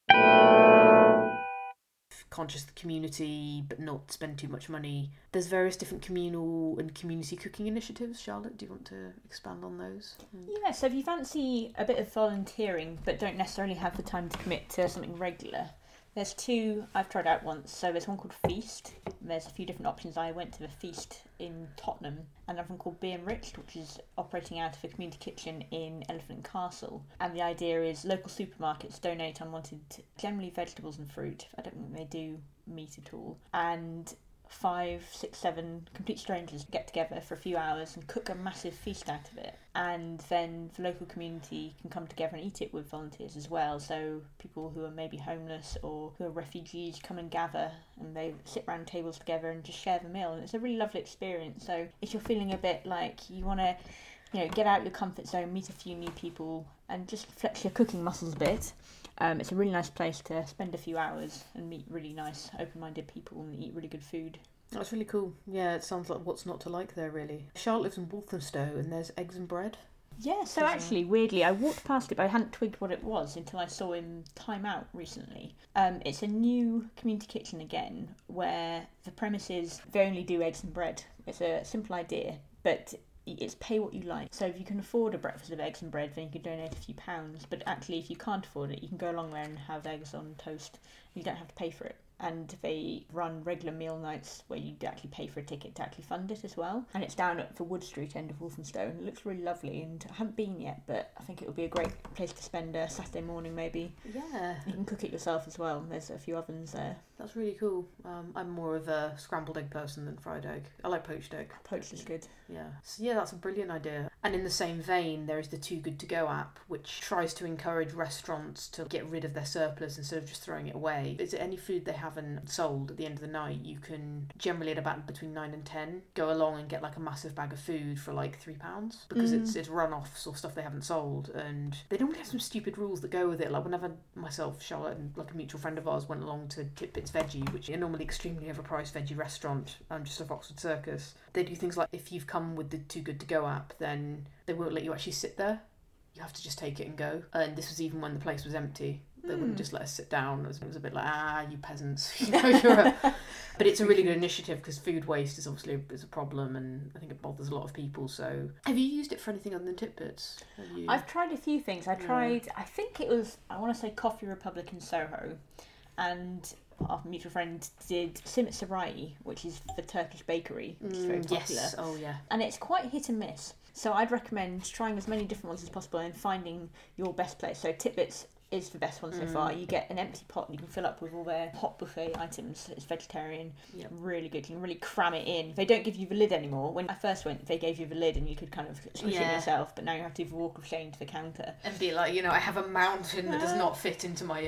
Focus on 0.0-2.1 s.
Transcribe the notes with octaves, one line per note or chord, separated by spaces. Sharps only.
B1 A#2 A3 B4 G5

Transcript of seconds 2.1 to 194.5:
conscious the community but not spend too much money, there's various different communal and community cooking initiatives. Charlotte, do you want to expand on those? Mm. Yeah, so if you fancy a bit of volunteering but don't necessarily have the time to commit to something regular, there's two I've tried out once. So there's one called Feast. There's a few different options. I went to the Feast in Tottenham, and another one called Be Enriched, which is operating out of a community kitchen in Elephant Castle. And the idea is local supermarkets donate unwanted, generally vegetables and fruit. I don't think they do meat at all. And five, six, seven complete strangers get together for a few hours and cook a massive feast out of it. And then the local community can come together and eat it with volunteers as well. So people who are maybe homeless or who are refugees come and gather and they sit around tables together and just share the meal. And it's a really lovely experience. So if you're feeling a bit like you want to, you know, get out your comfort zone, meet a few new people, and just flex your cooking muscles a bit. Um, it's a really nice place to spend a few hours and meet really nice, open-minded people and eat really good food. That's really cool. Yeah, it sounds like what's not to like there, really. Charlotte lives in Walthamstow, and there's eggs and bread. Yeah, so uh, actually, weirdly, I walked past it, but I hadn't twigged what it was until I saw him time out recently. Um, it's a new community kitchen again, where the premise is they only do eggs and bread. It's a simple idea, but it's pay what you like. So if you can afford a breakfast of eggs and bread, then you can donate a few pounds. But actually, if you can't afford it, you can go along there and have eggs on toast. You don't have to pay for it. And they run regular meal nights where you actually pay for a ticket to actually fund it as well. And it's down at the Wood Street end of Walthamstow, it looks really lovely. And I haven't been yet, but I think it would be a great place to spend a Saturday morning maybe. Yeah, You can cook it yourself as well. There's a few ovens there. that's really cool. Um, I'm more of a scrambled egg person than fried egg. I like poached egg. Poached is good. Yeah. So yeah, that's a brilliant idea. And in the same vein, there is the Too Good To Go app, which tries to encourage restaurants to get rid of their surplus instead of just throwing it away. Is it any food they haven't sold at the end of the night? You can generally at about between nine and ten go along and get like a massive bag of food for like three pounds because Mm. it's it's run-offs or stuff they haven't sold, and they normally have some stupid rules that go with it. Like whenever myself, Charlotte, and like a mutual friend of ours went along to Tibits Veggie, which is a normally extremely overpriced veggie restaurant, um, just off Oxford Circus. They do things like if you've come with the Too Good To Go app, then they won't let you actually sit there. You have to just take it and go. And this was even when the place was empty. They wouldn't Hmm. just let us sit down. It was, it was a bit like, ah, you peasants. You know, you're a... But it's a really good initiative because food waste is obviously is a problem, and I think it bothers a lot of people. So, have you used it for anything other than Tibits? I've tried a few things. I Yeah. tried, I think it was, I want to say Coffee Republic in Soho, and our mutual friend did Simit Sarayı, which is the Turkish bakery, which is very Mm, popular. yes. Oh yeah. And it's quite hit and miss. So I'd recommend trying as many different ones as possible and finding your best place. So Tibits is the best one so Mm. far. You get an empty pot and you can fill up with all their hot buffet items. It's vegetarian, Yep. really good. You can really cram it in. They don't give you the lid anymore. When I first went, they gave you the lid and you could kind of squish it Yeah. yourself. But now you have to do the walk of shame to the counter. And be like, you know, I have a mountain that does not fit into my